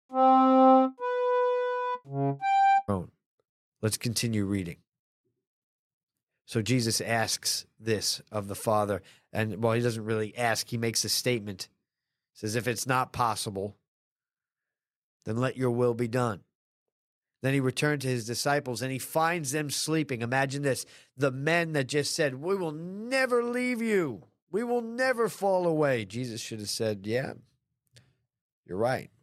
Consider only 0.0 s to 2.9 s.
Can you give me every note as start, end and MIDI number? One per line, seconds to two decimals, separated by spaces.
0.12 0.85 60
1.00 1.94 71
2.07 2.30 49
2.42 2.77 79